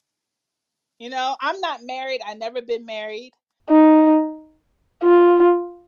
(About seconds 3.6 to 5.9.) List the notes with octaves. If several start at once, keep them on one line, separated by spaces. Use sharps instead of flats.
D#4
F4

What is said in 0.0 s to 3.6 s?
You know, I'm not married. I never been married.